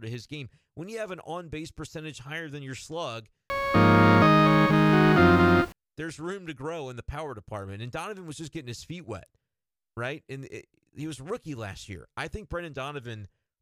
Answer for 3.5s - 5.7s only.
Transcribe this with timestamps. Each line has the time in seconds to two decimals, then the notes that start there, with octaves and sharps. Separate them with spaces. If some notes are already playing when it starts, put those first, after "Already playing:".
Already playing: C#5
3.74 G#2 F3 A#3 D#4
4.22 D#3 G#3 D#4 D#5
4.46 C#5
4.69 D#3 G#3 D#4
4.93 F#4
5.16 F#2 F3 C4 D#4 F4
5.39 F4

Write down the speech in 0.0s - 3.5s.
to his game. When you have an on base percentage higher than your slug,